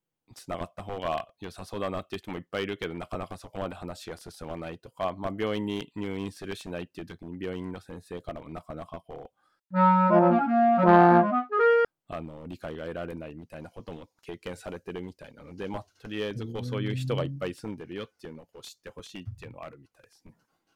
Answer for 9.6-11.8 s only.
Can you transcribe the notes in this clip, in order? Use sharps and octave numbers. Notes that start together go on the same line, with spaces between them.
F#3
F3 G#3
F#3
A#3
C#4
A#3
F#3
F3 G#3
B3
A#3
G#3
B3
G#4
A#4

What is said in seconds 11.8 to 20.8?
あの、理解が得られないみたいなことも経験されてるみたいなので、まあとりあえずこう、そういう人がいっぱい住んでるよっていうのをこう知ってほしいっていうのはあるみたいですね。